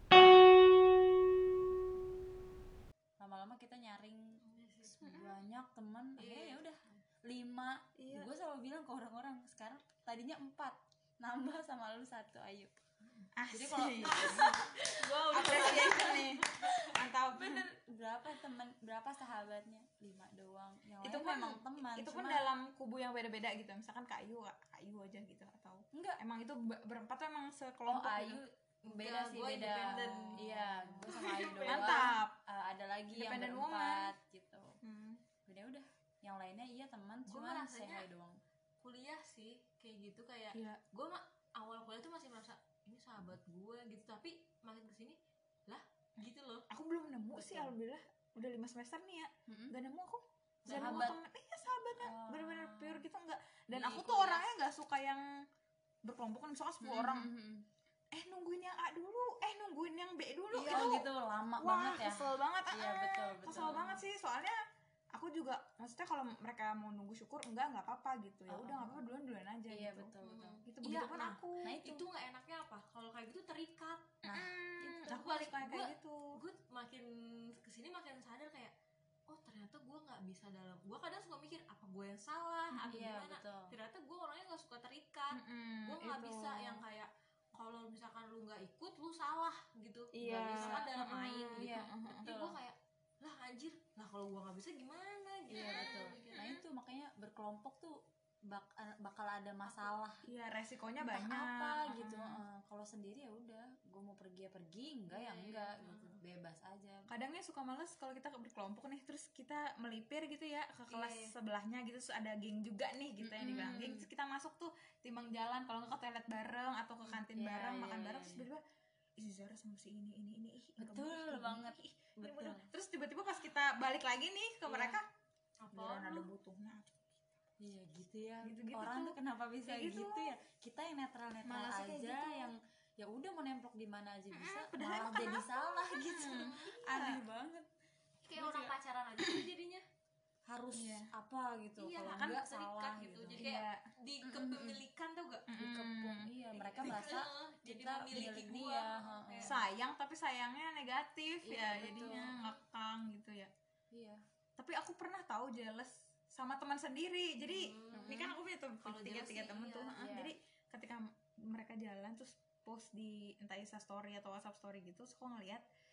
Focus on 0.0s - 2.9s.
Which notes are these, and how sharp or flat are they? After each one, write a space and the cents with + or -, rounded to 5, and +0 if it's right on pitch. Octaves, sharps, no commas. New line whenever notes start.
F#4 +5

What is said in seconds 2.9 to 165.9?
lama-lama kita nyaring Mm-hmm. banyak temen Iya. akhirnya ya udah lima Iya. gue selalu bilang ke orang-orang sekarang tadinya empat nambah sama lu satu ayo Jadi kalau- Gua udah appreciation nih. Mantap. Bener. Berapa temen berapa sahabatnya? Lima doang. Yang itu pun memang teman itu pun dalam kubu yang beda-beda gitu. Misalkan kayu kayu aja gitu atau enggak. emang itu be- berempat tuh emang oh sekelompok Ayu gitu. beda Enggak, sih beda. iya gue sama Ayu doang. Mantap. Eh, ada lagi yang berempat gitu. Hmm. udah udah. Yang lainnya iya teman cuma saya doang. kuliah sih kayak gitu kayak Iya. gue mah awal kuliah tuh masih merasa ini sahabat gue gitu. Tapi makin ke sini lah gitu loh. Aku belum nemu sih Betul. alhamdulillah. Udah lima semester nih ya. Mm-mm. gak nemu aku. Gak nemu Sahabat. temen. Iya sahabatnya Oh. bener-bener pure gitu enggak dan aku tuh orangnya nggak suka yang berkelompok misalkan 10 orang. Mm-mm. eh nungguin yang A dulu. Eh nungguin yang B dulu. Iya, itu gitu. Lama wah banget ya. kesel banget. Ah, Iya, ah. betul, betul. kesel banget sih. Soalnya aku juga maksudnya kalau mereka mau nunggu syukur enggak nggak apa-apa gitu. Ya Oh, udah nggak oh. apa-apa duluan duluan aja iya gitu. betul betul. Gitu. Iya, begitu pun nah, aku nah itu, itu nggak enaknya apa? Kalau kayak gitu terikat. Nah Hmm, itu. aku balik kayak gua- gitu. gue makin ke sini makin sadar kayak oh ternyata gue nggak bisa dalam gue kadang suka mikir apa gue yang salah atau iya gimana? betul. Ternyata gue orangnya nggak suka terikat. Mm-mm, gue nggak bisa yang kayak kalau misalkan lu nggak ikut lu salah gitu. Iya. Nggak bisa kan dalam main gitu. iya, jadi betul. gue kayak anjir lah kalau gue nggak bisa gimana gitu iya betul Mikir. nah itu makanya berkelompok tuh bak- eh, bakal ada masalah iya resikonya Entah banyak apa gitu Mm. Kalau sendiri ya udah gue mau pergi ya pergi enggak ya Iya, iya, enggak iya. gitu bebas aja kadangnya suka males kalau kita berkelompok nih terus kita melipir gitu ya ke kelas iya. sebelahnya gitu terus ada geng juga nih gitu yang dibilang Mm-mm. geng terus kita masuk tuh timbang jalan kalau nggak ke toilet bareng atau ke kantin Iya, bareng iya, makan iya, bareng terus iya. tiba-tiba Ih, Zara sama si ini ini ini ih, Betul ini, banget. ih, ini Betul. bodoh. terus tiba-tiba pas kita balik lagi nih ke Iya. mereka apa ada lu butuhnya iya gitu ya Gitu-gitu orang tuh. kenapa bisa Kayak gitu. gitu. ya kita yang netral netral aja gitu. yang ya udah mau nemplok di mana aja bisa padahal malah emang jadi salah gitu aneh banget kayak orang pacaran aja tuh jadinya harus Iya. apa gitu iya kalau kan enggak salah gitu. gitu, jadi Iya. kayak di kepemilikan tau gak dikepung iya mereka merasa Heeh, jadi kita memiliki milik gua dia heeh. sayang tapi sayangnya negatif Iya, ya betul. jadinya ngekang gitu ya iya tapi aku pernah tahu jealous sama teman sendiri jadi Hmm. ini kan aku punya tuh Kalau tiga tiga temen iya. tuh heeh. Iya. jadi ketika mereka jalan terus post di entah Insta story atau WhatsApp story gitu terus aku ngeliat